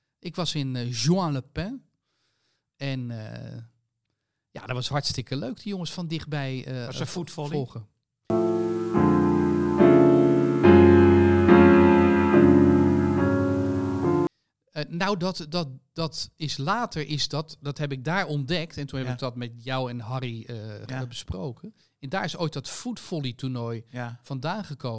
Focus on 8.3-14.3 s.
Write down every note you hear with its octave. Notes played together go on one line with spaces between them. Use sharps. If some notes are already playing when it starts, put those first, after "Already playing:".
Already playing: A2 F3 A3
F2 D3 F3 G#3
C#3 F3 A3 D4
F#2 F3 G#3
F2 F3 G#3 C#4
F#2 C#3 F3 G#3 D4
G#2 F#3 C#4
D3 F3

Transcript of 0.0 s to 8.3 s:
Ik was in eh Juan-le-Pin. En eh, ja, dat was hartstikke leuk, die jongens van dichtbij eh, Was er voetvolley? volgen.